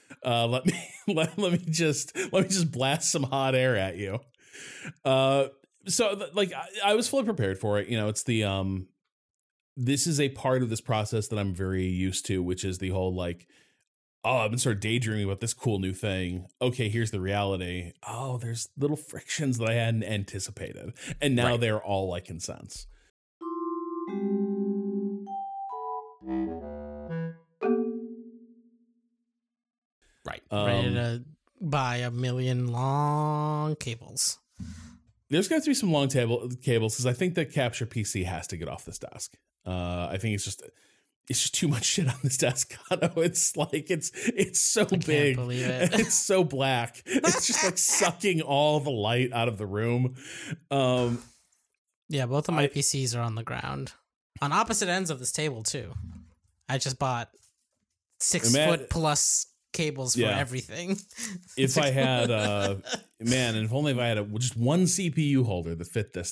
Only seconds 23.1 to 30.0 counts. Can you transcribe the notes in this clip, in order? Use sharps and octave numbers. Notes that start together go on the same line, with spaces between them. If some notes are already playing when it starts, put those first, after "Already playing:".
E4 F4 C6 D6
G3 G#3 C4 F#4 G4
G5
A4 F#5 G#5 B5
C2
E2
D2
E3
A#3 B3 G4 A4